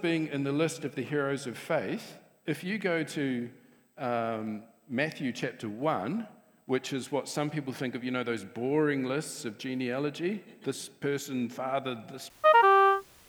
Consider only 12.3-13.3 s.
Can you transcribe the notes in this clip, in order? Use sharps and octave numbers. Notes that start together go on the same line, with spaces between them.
D#5
A#4
G4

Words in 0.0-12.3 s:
being in the list of the heroes of faith, if you go to um, Matthew chapter 1, which is what some people think of, you know, those boring lists of genealogy. This person fathered this